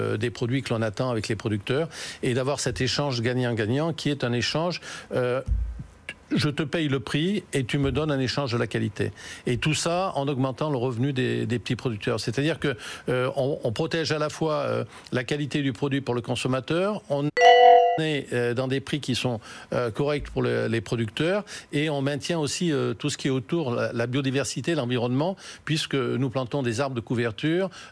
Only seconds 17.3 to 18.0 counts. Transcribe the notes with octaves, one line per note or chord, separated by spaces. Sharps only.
B4 F5 F#5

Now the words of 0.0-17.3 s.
des produits que l'on attend avec les producteurs, et d'avoir cet échange gagnant-gagnant qui est un échange je te paye le prix et tu me donnes un échange de la qualité. Et tout ça en augmentant le revenu des, petits producteurs. C'est-à-dire que euh, on, protège à la fois euh, la qualité du produit pour le consommateur, on